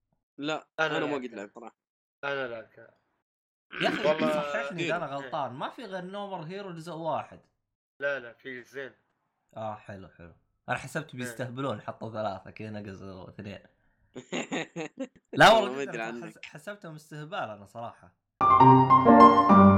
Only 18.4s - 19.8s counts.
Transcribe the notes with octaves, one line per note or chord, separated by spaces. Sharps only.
D6
C6
C3 A#5
C6
A#3 D4
C6
G2 D6